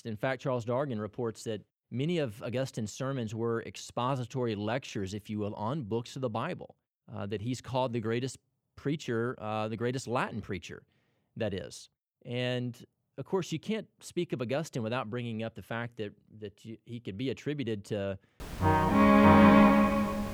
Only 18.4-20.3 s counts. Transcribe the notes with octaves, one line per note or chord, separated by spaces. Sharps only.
F#2 D#3
G#3 C#4
F#2 D#3